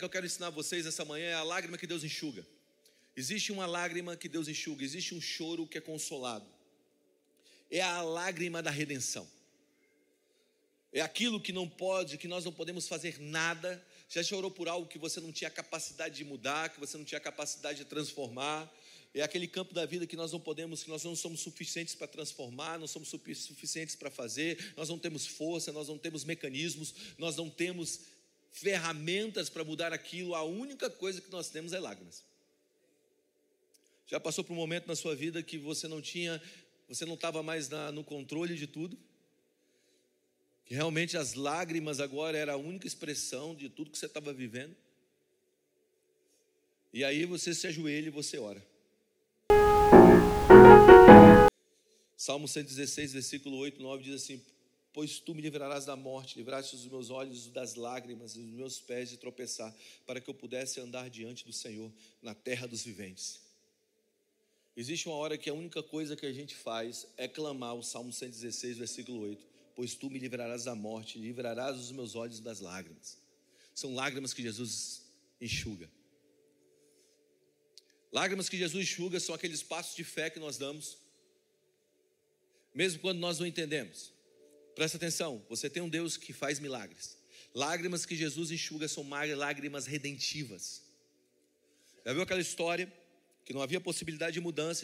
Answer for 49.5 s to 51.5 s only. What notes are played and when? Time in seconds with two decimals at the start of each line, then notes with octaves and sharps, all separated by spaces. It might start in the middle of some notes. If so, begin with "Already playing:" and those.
Already playing: G#4
49.92 A#1 A#2 F#3
50.50 B1 B2 G#3 F#4 A#4
50.65 A#4
50.70 G#4
50.88 F#4 A#4
51.08 A#1 G#2 E3 G#3 G#4 B4